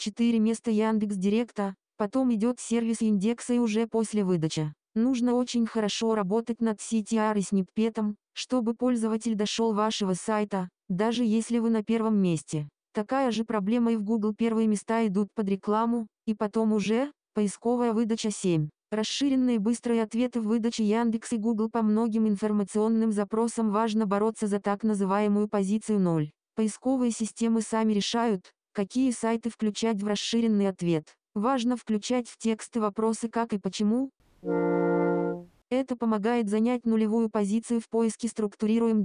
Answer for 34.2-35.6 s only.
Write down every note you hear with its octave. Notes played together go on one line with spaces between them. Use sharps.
F3 D4 A#4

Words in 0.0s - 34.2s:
4 места Яндекс Директа, потом идет сервис индекса и уже после выдачи. Нужно очень хорошо работать над CTR и сниппетом, чтобы пользователь дошел вашего сайта, даже если вы на первом месте. Такая же проблема и в Google первые места идут под рекламу, и потом уже, поисковая выдача 7. Расширенные быстрые ответы в выдаче Яндекс и Google по многим информационным запросам важно бороться за так называемую позицию 0. Поисковые системы сами решают, какие сайты включать в расширенный ответ. Важно включать в тексты вопросы как и почему,